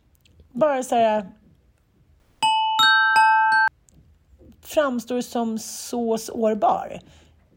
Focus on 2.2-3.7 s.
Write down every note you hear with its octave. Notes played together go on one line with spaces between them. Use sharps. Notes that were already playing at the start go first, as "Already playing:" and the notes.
A5 F#7
E6 G6
A5
G6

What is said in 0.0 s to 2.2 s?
bara så här